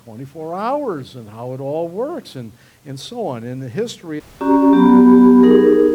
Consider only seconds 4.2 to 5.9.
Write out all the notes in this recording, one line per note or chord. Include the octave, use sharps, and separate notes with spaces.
C#4 F#4 G4 D5 A#5
F#3 B3 G4 B5
D#4 G#4 A#4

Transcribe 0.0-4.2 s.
24 hours and how it all works and, and so on. And the history